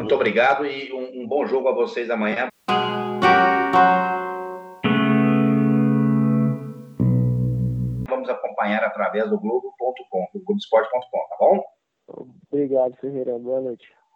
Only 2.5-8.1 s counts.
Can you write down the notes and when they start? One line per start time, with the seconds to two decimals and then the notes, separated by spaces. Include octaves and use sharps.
2.68 B2 G#3 G#4
3.22 C#4 F#4 G4 A#4
3.73 F#3 C5
4.84 C#3 A3 B3
7.00 B1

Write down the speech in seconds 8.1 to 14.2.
Vamos acompanhar através do Globo.com, do Globoesporte.com, tá bom? Obrigado, Ferreira. Boa noite.